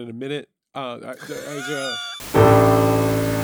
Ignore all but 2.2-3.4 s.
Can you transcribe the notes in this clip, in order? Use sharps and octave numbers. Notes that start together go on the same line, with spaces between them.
A1 A2 A3 D4 A4